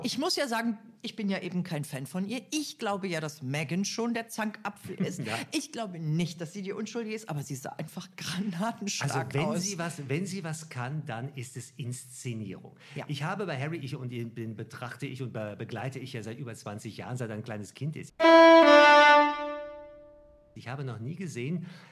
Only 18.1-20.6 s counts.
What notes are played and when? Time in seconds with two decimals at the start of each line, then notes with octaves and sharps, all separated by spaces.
18.20 E4
18.64 D4